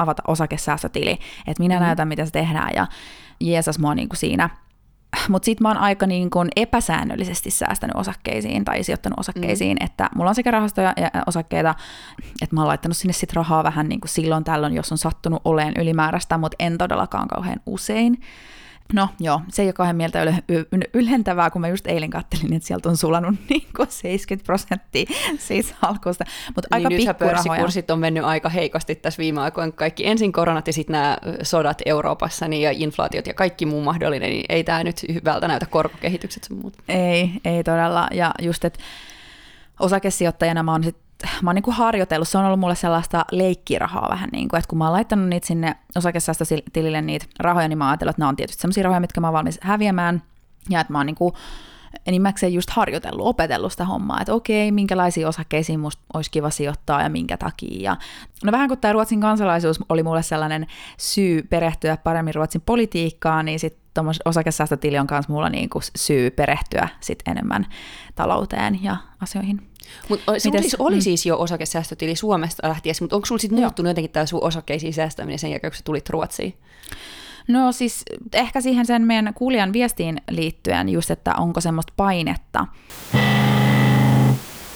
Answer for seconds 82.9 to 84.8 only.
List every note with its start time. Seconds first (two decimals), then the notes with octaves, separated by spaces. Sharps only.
83.14 C3 G#3 B4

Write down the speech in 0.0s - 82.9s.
avata osakesäästötili, että minä mm. näytän, mitä se tehdään, ja Jeesus mua niin kuin siinä mutta sitten mä oon aika niin kun epäsäännöllisesti säästänyt osakkeisiin tai sijoittanut osakkeisiin, mm. että mulla on sekä rahastoja ja osakkeita, että mä oon laittanut sinne sit rahaa vähän niin kuin silloin tällöin, jos on sattunut oleen ylimääräistä, mutta en todellakaan kauhean usein. No joo, se ei ole kauhean mieltä ylentävää, kun mä just eilen kattelin, että sieltä on sulanut niin kuin 70 prosenttia siitä alkusta. Mutta niin aika nythän pörssikurssit on mennyt aika heikosti tässä viime aikoina. Kaikki ensin koronat ja sitten nämä sodat Euroopassa niin ja inflaatiot ja kaikki muu mahdollinen, niin ei tämä nyt hyvältä näytä korkokehitykset sun muut. Ei, ei todella. Ja just, että osakesijoittajana mä oon sit mä oon niin kuin harjoitellut, se on ollut mulle sellaista leikkirahaa vähän niin kuin, että kun mä oon laittanut niitä sinne osakesäästötilille niitä rahoja, niin mä oon että nämä on tietysti sellaisia rahoja, mitkä mä oon valmis häviämään, ja että mä oon niin kuin enimmäkseen just harjoitellut, opetellut sitä hommaa, että okei, minkälaisia osakkeisiin musta olisi kiva sijoittaa ja minkä takia. Ja no vähän kuin tämä Ruotsin kansalaisuus oli mulle sellainen syy perehtyä paremmin Ruotsin politiikkaan, niin sitten osakesäästötili on myös mulla niin kuin syy perehtyä sit enemmän talouteen ja asioihin. Mutta sulla siis oli mm. siis jo osakesäästötili Suomesta lähtiessä, mutta onko sulla sitten muuttunut jotenkin tämä sun osakkeisiin säästäminen sen jälkeen, kun sä tulit Ruotsiin? No siis ehkä siihen sen meidän kuulijan viestiin liittyen just, että onko semmoista painetta,